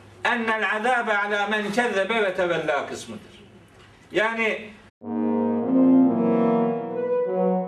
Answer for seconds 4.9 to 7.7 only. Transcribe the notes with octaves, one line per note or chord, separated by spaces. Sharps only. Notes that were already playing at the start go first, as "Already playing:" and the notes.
G#2 A#3
A#2 F3 C4
B2 E3 F#3 A#3
B4
F#3